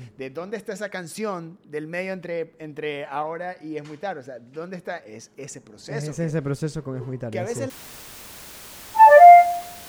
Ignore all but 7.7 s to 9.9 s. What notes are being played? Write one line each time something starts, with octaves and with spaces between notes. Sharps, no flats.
A5
D5
F5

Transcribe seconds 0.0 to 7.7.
de dónde está esa canción del medio entre, entre ahora y es muy tarde. O sea, ¿dónde está? Es ese proceso. Es ese proceso con Es muy tarde. que a veces es.